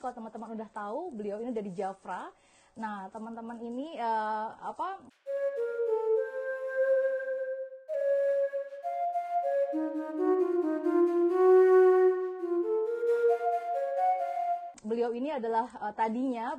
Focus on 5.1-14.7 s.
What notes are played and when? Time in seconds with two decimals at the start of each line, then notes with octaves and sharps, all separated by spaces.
5.27 C#5
5.57 A#4
5.87 A4
6.16 C5
7.89 D#5
7.94 C#5
8.84 F5
9.13 F5
9.43 C#5
9.73 D#4
9.95 D#4
10.18 F#4
10.40 F4
10.62 D#4
10.84 F4
11.07 F4
11.29 F#4
12.40 F4
12.63 A4
12.85 A#4
13.07 A#4
13.29 F5
13.52 F5
13.74 C#5
13.97 F#5
14.19 F5